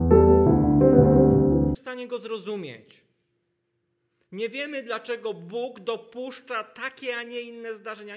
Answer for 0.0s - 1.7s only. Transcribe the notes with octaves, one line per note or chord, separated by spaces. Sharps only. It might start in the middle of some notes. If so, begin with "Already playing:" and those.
Already playing: E2
G3 A4
B3
D2 E4
D3
G3 C4
B3
D2
C4
G3 C4
D2
E3